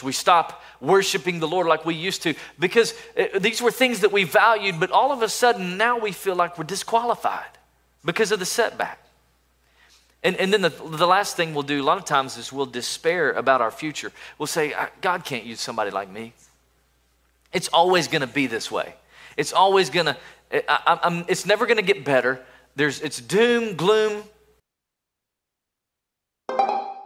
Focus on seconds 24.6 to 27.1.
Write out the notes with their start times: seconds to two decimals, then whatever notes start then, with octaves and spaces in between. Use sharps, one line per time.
26.49 C5
26.59 G5
26.69 G#5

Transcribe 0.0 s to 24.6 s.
We stop worshiping the Lord like we used to because uh, these were things that we valued, but all of a sudden now we feel like we're disqualified because of the setback. And, and then the, the last thing we'll do a lot of times is we'll despair about our future. We'll say, God can't use somebody like me. It's always going to be this way. It's always going to, it's never going to get better. There's, it's doom, gloom,